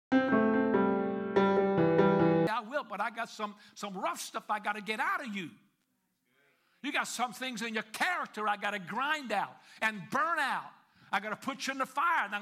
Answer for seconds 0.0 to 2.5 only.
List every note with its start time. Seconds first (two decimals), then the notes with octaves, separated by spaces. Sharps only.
0.12 C4
0.28 C4
0.32 A3
0.54 C4
0.74 G3
1.36 G3
1.57 G3
1.77 E3
1.98 G3
2.20 E3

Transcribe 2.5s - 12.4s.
I will, but I got some, some rough stuff I got to get out of you. You got some things in your character I got to grind out and burn out. I got to put you in the fire, then